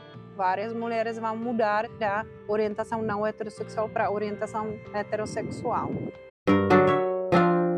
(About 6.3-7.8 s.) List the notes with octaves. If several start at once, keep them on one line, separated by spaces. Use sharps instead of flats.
G2 A#4
D3 F#3 D4
C#5 E5
F3 C4 D4 F5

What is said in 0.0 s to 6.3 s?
Várias mulheres vão mudar da orientação não heterossexual para orientação heterossexual.